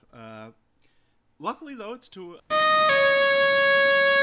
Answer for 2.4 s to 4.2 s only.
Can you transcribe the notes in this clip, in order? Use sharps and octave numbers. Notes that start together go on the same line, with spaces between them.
D#5
C#5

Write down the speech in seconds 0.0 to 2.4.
Uh, luckily, though, it's to